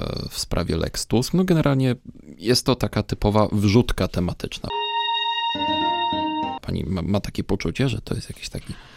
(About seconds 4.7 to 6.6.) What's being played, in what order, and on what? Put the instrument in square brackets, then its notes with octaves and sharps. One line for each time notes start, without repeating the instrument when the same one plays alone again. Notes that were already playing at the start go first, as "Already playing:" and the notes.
Already playing: [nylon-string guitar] G#4 [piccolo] A#5
[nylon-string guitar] D4
D#4
F4
D#4
C4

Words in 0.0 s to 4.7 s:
w sprawie Lex Tusk. No generalnie jest to taka typowa wrzutka tematyczna.